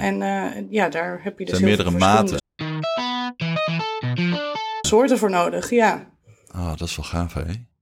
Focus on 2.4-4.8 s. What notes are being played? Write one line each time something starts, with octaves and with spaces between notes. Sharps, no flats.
D#3
E5
B3
E3
D#5
E3
A4
B2
F3
D4
A4